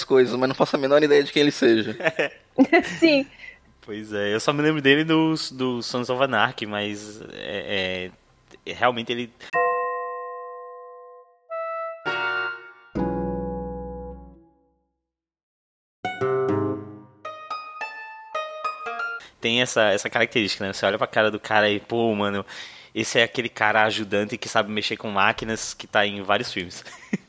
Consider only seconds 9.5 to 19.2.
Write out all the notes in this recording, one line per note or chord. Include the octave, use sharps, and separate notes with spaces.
B4 F5 C6 A#6 E7
E5
A#2 F#4 A#4 F6
B1 E3 F#3 G#3 C#4 F4 B4 G#5
F#5
C3
G#2
D#5
D#6
A5
D#5
D#6
A#3
F6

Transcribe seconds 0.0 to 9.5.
coisas, mas não faço a menor ideia de quem ele seja. Sim. Pois é, eu só me lembro dele do, do Sons of Anarchy, mas é, é, realmente ele